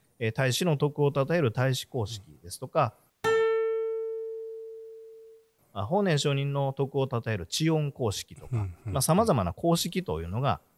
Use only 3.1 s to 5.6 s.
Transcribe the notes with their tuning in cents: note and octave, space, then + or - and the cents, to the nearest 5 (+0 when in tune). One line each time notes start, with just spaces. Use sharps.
A4 +30